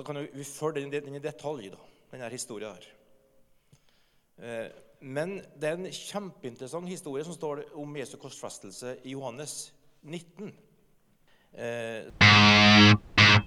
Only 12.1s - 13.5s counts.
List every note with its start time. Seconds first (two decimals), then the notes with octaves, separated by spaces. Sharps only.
12.22 G#2
13.19 G#2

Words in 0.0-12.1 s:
kan vi følge den, i detalj, da, denne historien her. Eh, men det er en kjempeinteressant historie som står om Jesu korsfestelse i Johannes 19. Eh,